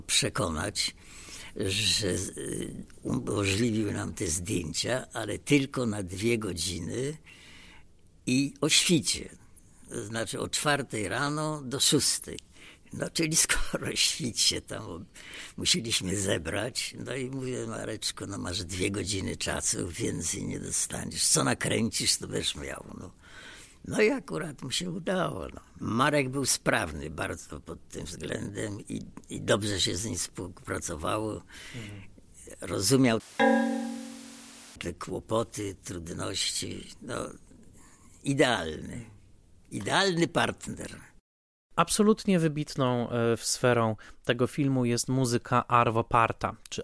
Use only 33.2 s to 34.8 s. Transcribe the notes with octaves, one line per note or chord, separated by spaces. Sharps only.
A#3 C#4 A#4 C5 C#5 G5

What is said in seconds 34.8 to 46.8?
te kłopoty, trudności. No, idealny. Idealny partner. Absolutnie wybitną e, sferą tego filmu jest muzyka Arvo Parta, czy